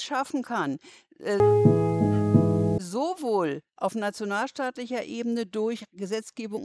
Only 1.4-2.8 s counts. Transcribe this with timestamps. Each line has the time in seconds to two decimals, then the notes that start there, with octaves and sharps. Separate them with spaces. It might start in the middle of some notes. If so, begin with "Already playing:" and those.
Already playing: A2 G#4
1.65 E3
2.00 G#2
2.34 E3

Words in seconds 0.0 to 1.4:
schaffen kann, äh,